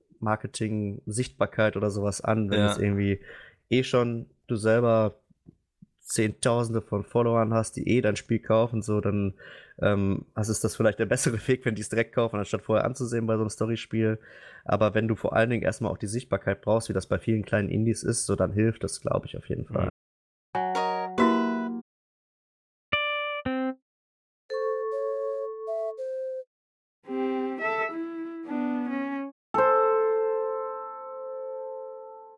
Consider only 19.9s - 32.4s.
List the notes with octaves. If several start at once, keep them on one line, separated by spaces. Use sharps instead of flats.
F#3 G#5
A#4 C#5 D#5
A#3 E4 F#4 G4 B4 E5
D5
C4
A4 C5 C#6
C#5
E5
C5
C4 G4
A4 E5
E4
B3 D4
C#4
A4 C5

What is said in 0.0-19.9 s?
Marketing-Sichtbarkeit oder sowas an, wenn ja. es irgendwie eh schon du selber Zehntausende von Followern hast, die eh dein Spiel kaufen, so, dann ähm, also ist das vielleicht der bessere Weg, wenn die es direkt kaufen, anstatt vorher anzusehen bei so einem Storyspiel. Aber wenn du vor allen Dingen erstmal auch die Sichtbarkeit brauchst, wie das bei vielen kleinen Indies ist, so dann hilft das, glaube ich, auf jeden Fall.